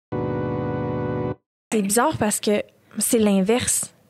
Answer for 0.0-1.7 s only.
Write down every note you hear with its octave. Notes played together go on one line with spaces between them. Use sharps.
D#2 G#2 B2 D4 F#4 B4